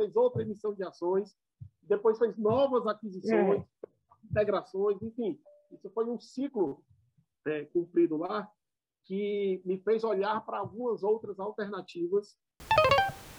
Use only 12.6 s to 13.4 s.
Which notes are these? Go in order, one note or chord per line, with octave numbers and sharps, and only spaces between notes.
A5
D#5
C5
C#5
G5